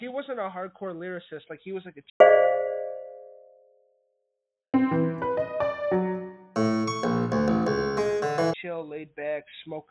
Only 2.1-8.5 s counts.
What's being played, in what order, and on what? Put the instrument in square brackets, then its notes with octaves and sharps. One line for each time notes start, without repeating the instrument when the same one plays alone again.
[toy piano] G#4 C5 D5 D#5 F5
[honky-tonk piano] C4
E3
B4
D#5
D5
F#3
[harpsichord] A2
C#6
A#1
D2
A1
C#2
G#3
D3
E3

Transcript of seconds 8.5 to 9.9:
chill, laid back, smoke